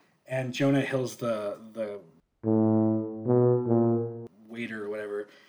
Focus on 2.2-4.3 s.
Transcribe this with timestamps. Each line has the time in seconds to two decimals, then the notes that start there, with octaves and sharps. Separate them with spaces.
2.45 A2
3.26 B2
3.67 A#2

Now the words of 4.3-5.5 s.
waiter or whatever,